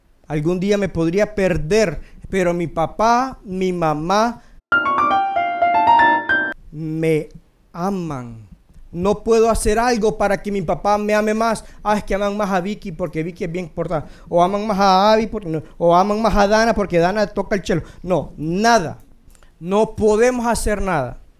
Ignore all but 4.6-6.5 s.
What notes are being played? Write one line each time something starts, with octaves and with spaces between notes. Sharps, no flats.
F6
C#6
D6
G5
F5
F5
A5
A#5
A6
G6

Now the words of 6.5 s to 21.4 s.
me aman. No puedo hacer algo para que mi papá me ame más. Ah, es que aman más a Vicky porque Vicky es bien importante. O aman más a Abby porque o aman más a Dana porque Dana toca el chelo. No, nada. No podemos hacer nada